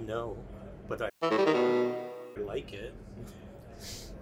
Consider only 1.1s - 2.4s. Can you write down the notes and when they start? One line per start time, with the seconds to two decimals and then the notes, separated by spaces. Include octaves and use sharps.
1.23 E3
1.30 A2
1.38 G3
1.46 D#3
1.54 B2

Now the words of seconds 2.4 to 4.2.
like it.